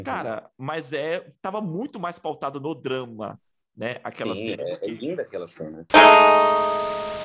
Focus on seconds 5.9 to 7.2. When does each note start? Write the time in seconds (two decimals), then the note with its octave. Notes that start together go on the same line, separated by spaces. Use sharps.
5.94 G#3 A3 D#4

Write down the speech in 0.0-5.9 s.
Cara, mas é tava muito mais pautado no drama, né? Aquela Sim, cena. É, é linda aquela cena.